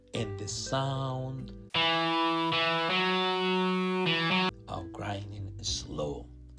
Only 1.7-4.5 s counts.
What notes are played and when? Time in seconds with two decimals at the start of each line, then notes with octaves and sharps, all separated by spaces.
1.75 E3
2.52 E3
2.90 F#3
4.07 E3
4.31 F#3